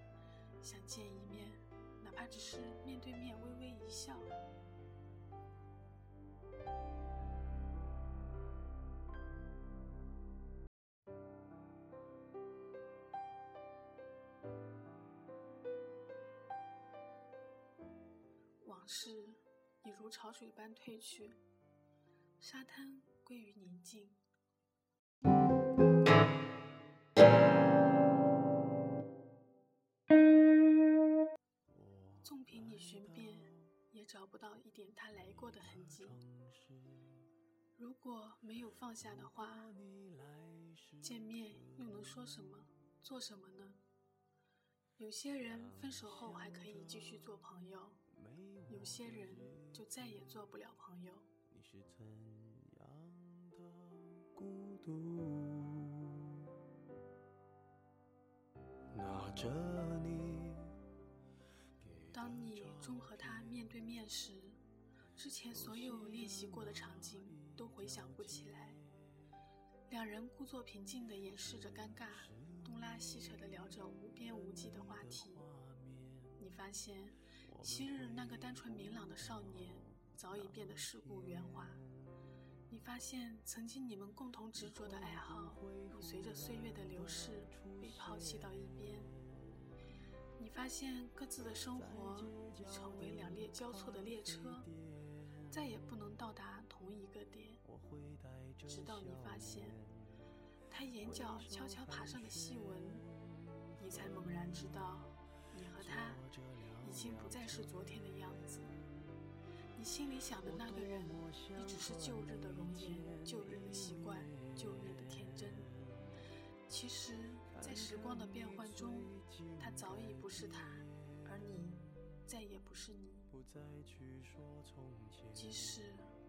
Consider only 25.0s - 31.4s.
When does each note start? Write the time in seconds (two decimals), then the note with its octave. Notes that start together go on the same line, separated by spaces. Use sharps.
25.24 D3 G3 C4
25.49 C5
25.77 E3 C4 G#4 C5
26.06 A2 D3 E3 G#3
27.17 A#2 C#3 E3 G3 C4
30.10 D#4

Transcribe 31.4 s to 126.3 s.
纵凭你寻遍，也找不到一点他来过的痕迹。如果没有放下的话，见面又能说什么、做什么呢？有些人分手后还可以继续做朋友，有些人就再也做不了朋友。你是怎样的？孤独。拿着你。当你终和他面对面时，之前所有练习过的场景都回想不起来。两人故作平静地掩饰着尴尬，东拉西扯地聊着无边无际的话题。你发现，昔日那个单纯明朗的少年，早已变得世故圆滑。你发现曾经你们共同执着的爱好，已随着岁月的流逝被抛弃到一边。你发现各自的生活已成为两列交错的列车，再也不能到达同一个点。直到你发现他眼角悄悄爬上的细纹，你才猛然知道，你和他已经不再是昨天的样子。你心里想的那个人，你只是旧日的容颜、旧日的习惯、旧日的天真。其实，在时光的变换中，他早已不是他，而你再也不是你。即使